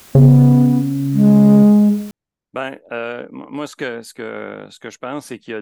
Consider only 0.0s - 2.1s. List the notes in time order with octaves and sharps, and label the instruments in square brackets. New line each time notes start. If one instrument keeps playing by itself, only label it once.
[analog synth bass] C#3 [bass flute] B3
[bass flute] G#3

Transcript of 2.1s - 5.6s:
Ben, euh, moi, ce que, ce, que, ce que je pense, c'est qu'il y a